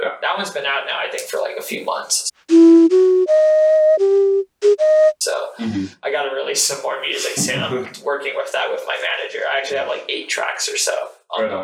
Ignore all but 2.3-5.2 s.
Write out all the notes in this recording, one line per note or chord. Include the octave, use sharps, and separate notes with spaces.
E4
F#4
D#5
G4
G#4
D#5